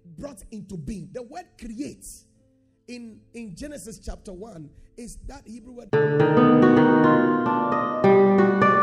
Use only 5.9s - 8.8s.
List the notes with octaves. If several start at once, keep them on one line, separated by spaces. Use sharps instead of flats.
D3
D#3
B3
F#4
D#3
F4
D4
D#5
G3
F#4
D5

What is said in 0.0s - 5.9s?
brought into being, the word creates in, in Genesis chapter 1 is that Hebrew word